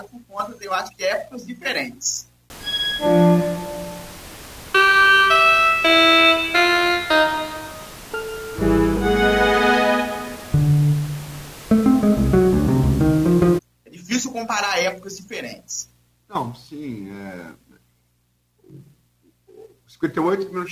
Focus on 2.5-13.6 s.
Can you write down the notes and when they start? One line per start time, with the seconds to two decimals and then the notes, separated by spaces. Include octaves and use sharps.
2.64 G#6
3.01 F3 D4
4.74 G4
5.30 E5
5.84 E4
6.55 F4
7.10 D#4
8.14 A4 F6
8.58 G#1 E3 G3 G#4
9.01 A3 B3 G#4 D#5 F#5 G#5
10.54 D3
11.71 A3
11.86 C4
12.03 G#3
12.17 C2
12.33 F#3
12.53 D2
12.68 C3
12.83 C#2
13.01 D#3
13.26 F3
13.42 F3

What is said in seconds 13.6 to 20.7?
É difícil comparar épocas diferentes. Não, sim. É... 58 minutos